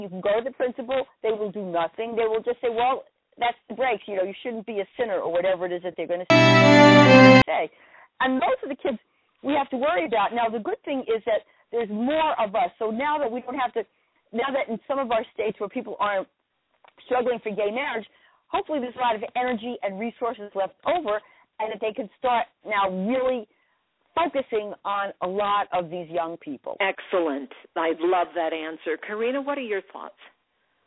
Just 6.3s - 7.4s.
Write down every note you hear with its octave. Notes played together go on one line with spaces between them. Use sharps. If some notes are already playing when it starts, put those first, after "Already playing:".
Already playing: B2 G3 D4 E4 E5
D4 D5
C4 C5